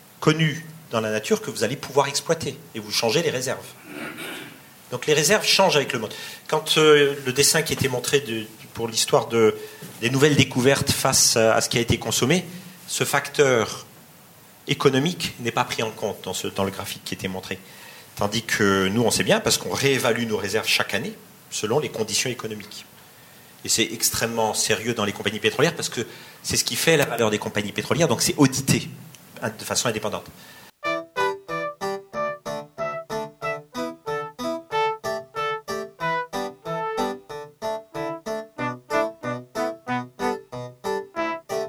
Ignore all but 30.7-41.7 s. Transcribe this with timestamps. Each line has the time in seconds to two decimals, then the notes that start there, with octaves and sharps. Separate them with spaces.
30.84 E3 D5
31.17 G3 D4 G4 B4
31.49 E3 D5
31.81 G3 D4 G4
32.14 D2 D5
32.46 D3 A3 D4
32.78 D2 E5
33.10 D3 A3 D4
33.42 D3 E5
33.75 B3 E4 B4
34.07 D3 A4
34.39 B3 E4
34.72 D3 A4
35.04 A3 G4 D5
35.36 D3 A4
35.68 A3 G4 D5
36.00 E3 B4
36.33 G3 B3 D4 G4
36.66 E3 A4
36.98 G3 B3 D4 G4
37.30 D3
37.62 A3 D4
37.95 D3 E4
38.26 A3 D4
38.59 B2 D4
38.90 A3 D4 E4 A4
39.23 B2 D4
39.55 A3 B3 E4 A4
39.88 B2 B3
40.19 G3 B3 D4 A4
40.53 B2
40.84 G3 D4 A4
41.16 D2 E4
41.49 D3 A3 G4 D5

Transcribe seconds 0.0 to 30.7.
connues dans la nature que vous allez pouvoir exploiter et vous changez les réserves. Donc les réserves changent avec le monde. Quand euh, le dessin qui était montré pour l'histoire de, des nouvelles découvertes face à, ce qui a été consommé, ce facteur économique n'est pas pris en compte dans, dans le graphique qui était montré. Tandis que nous, on sait bien parce qu'on réévalue nos réserves chaque année selon les conditions économiques. Et c'est extrêmement sérieux dans les compagnies pétrolières parce que c'est ce qui fait la valeur des compagnies pétrolières, donc c'est audité de façon indépendante.